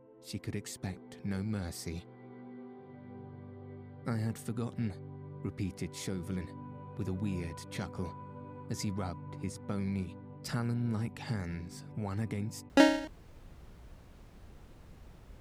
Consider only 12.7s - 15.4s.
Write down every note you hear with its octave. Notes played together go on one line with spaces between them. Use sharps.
C#4 D#4